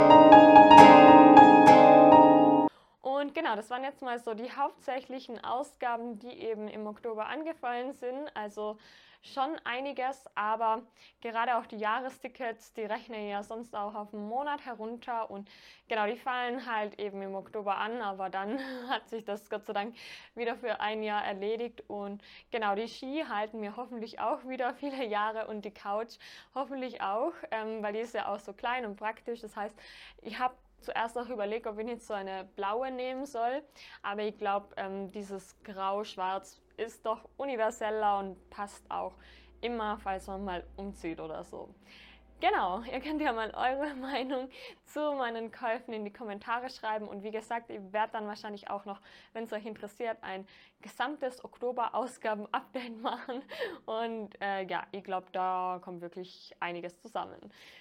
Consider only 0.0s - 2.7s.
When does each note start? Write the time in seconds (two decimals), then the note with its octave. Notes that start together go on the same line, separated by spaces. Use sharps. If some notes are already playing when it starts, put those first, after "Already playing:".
Already playing: D3 G#3 C4 D#4
0.10 A#5
0.32 G#5
0.56 G#5
0.71 A#5
0.77 D3 G#3 C4 D#4 G#5
1.07 A#5
1.37 G#5
1.66 D3 G#3 C4 D#4 G#5
2.12 A#5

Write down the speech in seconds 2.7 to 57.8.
Und genau, das waren jetzt mal so die hauptsächlichen Ausgaben, die eben im Oktober angefallen sind. Also schon einiges, aber gerade auch die Jahrestickets, die rechnen ja sonst auch auf einen Monat herunter und genau, die fallen halt eben im Oktober an, aber dann hat sich das Gott sei Dank wieder für ein Jahr erledigt und genau, die Ski halten mir hoffentlich auch wieder viele Jahre und die Couch hoffentlich auch, ähm, weil die ist ja auch so klein und praktisch. Das heißt, ich habe zuerst auch überlegt, ob ich nicht so eine blaue nehmen soll. Aber ich glaube, ähm, dieses Grau-Schwarz ist doch universeller und passt auch immer, falls man mal umzieht oder so. Genau, ihr könnt ja mal eure Meinung zu meinen Käufen in die Kommentare schreiben. Und wie gesagt, ich werde dann wahrscheinlich auch noch, wenn es euch interessiert, ein gesamtes Oktober-Ausgaben-Update machen. Und äh, ja, ich glaube, da kommt wirklich einiges zusammen.